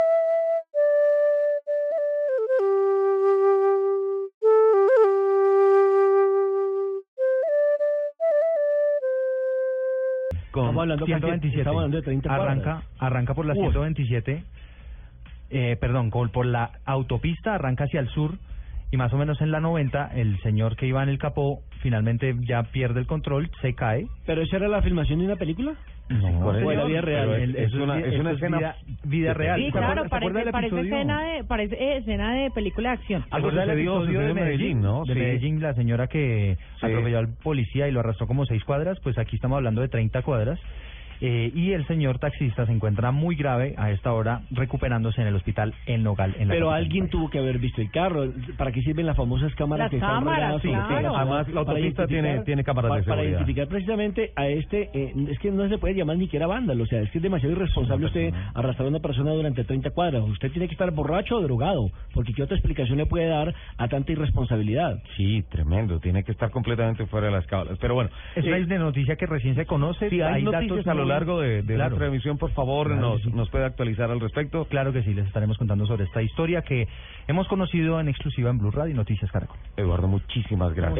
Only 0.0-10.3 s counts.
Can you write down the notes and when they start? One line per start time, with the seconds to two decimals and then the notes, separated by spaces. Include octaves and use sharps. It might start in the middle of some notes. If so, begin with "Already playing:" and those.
Already playing: E5
0.75 D5
1.67 D5
1.92 E5
1.98 D5
2.29 C5
2.38 A4
2.48 C5
2.59 G4
4.43 A4
4.73 G4
4.89 C5
4.97 A4
5.04 G4
7.18 C5
7.43 E5
7.48 D5
7.79 D5
8.20 E5
8.31 D5
8.42 E5
8.56 D5
9.02 C5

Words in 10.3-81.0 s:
Estamos hablando, 127. estamos hablando de 30 arranca, arranca por la 127, eh, perdón, por la autopista arranca hacia el sur y más o menos en la 90 el señor que iba en el capó finalmente ya pierde el control, se cae. ¿Pero esa era la filmación de una película? No, fue la vida real. Es, una, es una escena vida, real. Sí, claro, parece, parece, escena de, parece eh, escena de película de acción. Algo sucedió, de Medellín, ¿no? De Medellín, la señora que atropelló al policía y lo arrastró como seis cuadras, pues aquí estamos hablando de 30 cuadras. Eh, y el señor taxista se encuentra muy grave a esta hora recuperándose en el hospital en Nogal. En la Pero alguien tuvo que haber visto el carro. ¿Para qué sirven las famosas cámaras las cámaras, claro. Además, la autopista tiene, tiene cámaras de seguridad. Para identificar precisamente a este, eh, es que no se puede llamar ni siquiera vándalo. O sea, es que es demasiado irresponsable usted arrastrar a una persona durante 30 cuadras. Usted tiene que estar borracho o drogado. Porque ¿qué otra explicación le puede dar a tanta irresponsabilidad? Sí, tremendo. Tiene que estar completamente fuera de las cámaras. Pero bueno. Es eh, de noticia que recién se conoce. Sí, hay, noticias a lo largo de, de la transmisión, por favor, nos, nos puede actualizar al respecto. Claro que sí, les estaremos contando sobre esta historia que hemos conocido en exclusiva en Blue Radio y Noticias Caracol. Eduardo, muchísimas gracias.